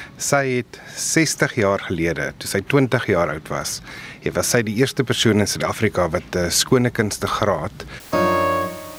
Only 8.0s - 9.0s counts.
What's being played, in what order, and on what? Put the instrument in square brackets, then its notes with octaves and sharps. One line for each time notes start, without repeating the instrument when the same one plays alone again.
[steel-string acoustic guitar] F#2 F3 D4 [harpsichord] D#4 [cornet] C#5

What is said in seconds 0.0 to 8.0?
Sy het 60 jaar gelede, toe sy 20 jaar oud was, het was sy die eerste persoon in Suid-Afrika wat 'n skone kunste graad